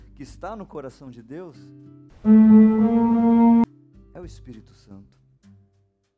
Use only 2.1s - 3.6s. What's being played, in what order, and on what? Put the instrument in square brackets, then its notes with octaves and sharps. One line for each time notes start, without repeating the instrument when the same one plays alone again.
[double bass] A3
A3
A#3
A#3